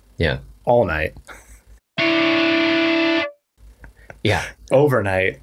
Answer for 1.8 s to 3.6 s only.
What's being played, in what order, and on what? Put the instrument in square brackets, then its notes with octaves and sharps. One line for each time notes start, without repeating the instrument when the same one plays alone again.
[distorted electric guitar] D4 C#5 [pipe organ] E4